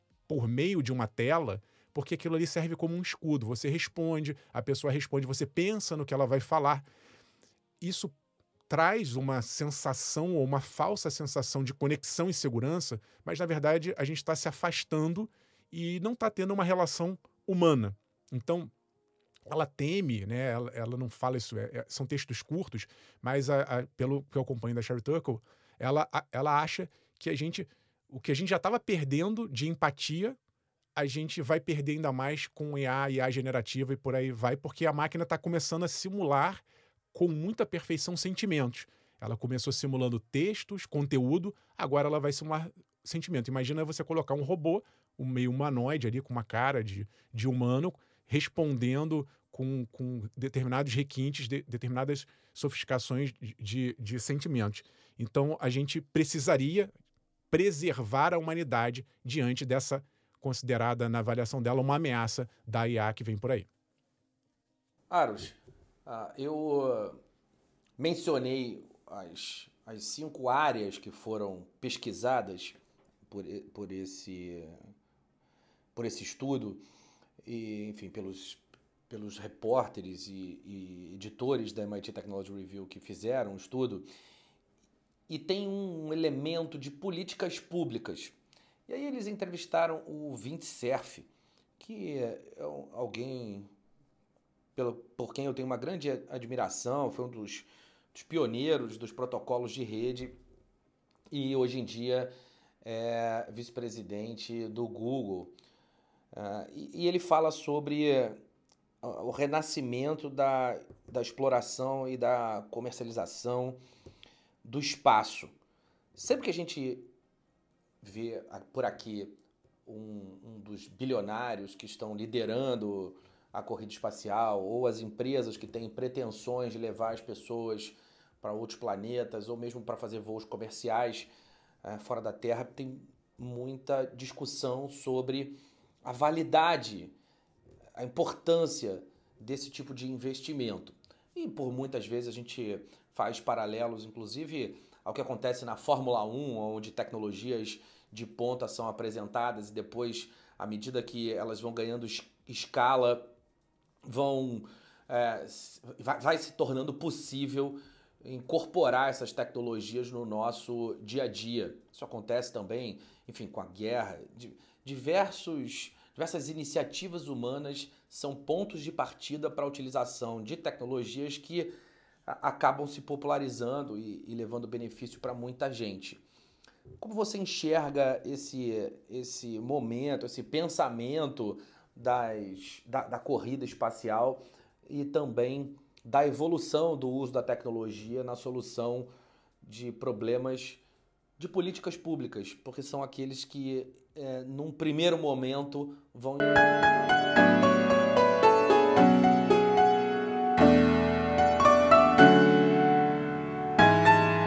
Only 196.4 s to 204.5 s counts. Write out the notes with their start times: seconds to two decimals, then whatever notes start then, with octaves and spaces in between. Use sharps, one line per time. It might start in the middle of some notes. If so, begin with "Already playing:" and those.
Already playing: D3 G#3 D4 E5 F#6
196.56 G#5 G#6
196.83 G#5 G#6
197.09 F#5 F#6
197.36 A2 F#3 B3 D4 G#5 G#6
197.62 C#5 C#6
197.90 C#5 C#6
198.17 B4 B5
198.43 A4 A5
198.70 G#4 G#5
198.96 B2 F#3 C#4 F#5
199.24 F#5
199.50 G#4 G#5
199.77 F#5
200.57 E2 B2 A3 D4
201.38 F#5
201.60 C#6
201.65 D5 D6
201.91 E5 E6
202.18 D3 F#3 A3 C#4 F#5 F#6
203.79 G#2 E3 G#3 G#5 G#6
204.05 A5 A6